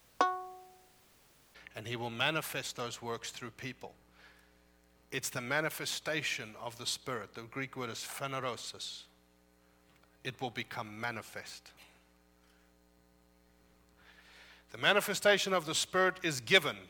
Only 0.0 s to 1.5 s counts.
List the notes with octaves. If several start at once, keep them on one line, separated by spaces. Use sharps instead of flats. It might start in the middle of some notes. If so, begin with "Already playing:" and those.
F#4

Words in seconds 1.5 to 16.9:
And He will manifest those works through people. It's the manifestation of the Spirit. The Greek word is phanerosis. It will become manifest. The manifestation of the Spirit is given.